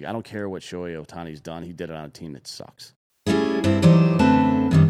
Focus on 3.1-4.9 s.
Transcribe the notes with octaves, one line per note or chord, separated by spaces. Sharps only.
G3 A3 C#4 E4 G#4
G2 C4 E4 A5
E3 F#3 D#4 G4 C5 D5
F#2 D3 A3 C4 B4 A5
F#2 D#3 G3